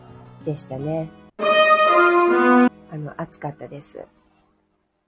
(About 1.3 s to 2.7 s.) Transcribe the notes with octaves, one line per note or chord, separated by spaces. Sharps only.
D#5
F4
B3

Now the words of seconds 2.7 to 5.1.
あの、暑かったです。